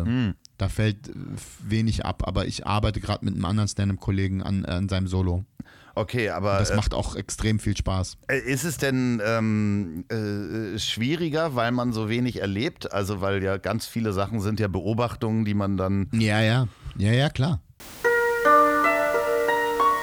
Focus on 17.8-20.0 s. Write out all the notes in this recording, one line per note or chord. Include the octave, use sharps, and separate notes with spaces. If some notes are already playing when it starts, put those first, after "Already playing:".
A#4
D4
E5
A#4
A#5
C#6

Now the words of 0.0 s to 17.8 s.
Hm. Da fällt wenig ab, aber ich arbeite gerade mit einem anderen Stand-Up-Kollegen an, an seinem Solo. Okay, aber. Das äh, macht auch extrem viel Spaß. Äh, ist es denn ähm, äh, schwieriger, weil man so wenig erlebt? Also, weil ja ganz viele Sachen sind ja Beobachtungen, die man dann. Ja, ja. Ja, ja, klar.